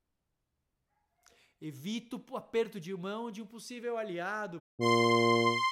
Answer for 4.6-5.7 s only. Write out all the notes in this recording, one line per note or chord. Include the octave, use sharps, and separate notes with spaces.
A#2 C6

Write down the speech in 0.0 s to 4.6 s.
Evito o aperto de mão de um possível aliado.